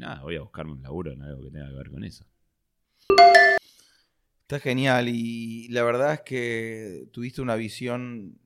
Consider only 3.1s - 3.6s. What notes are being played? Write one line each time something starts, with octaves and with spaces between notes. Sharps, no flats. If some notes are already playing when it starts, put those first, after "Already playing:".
Already playing: G4
F5
E5 A6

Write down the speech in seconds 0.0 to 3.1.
nada, voy a buscarme un laburo en algo que tenga que ver con eso.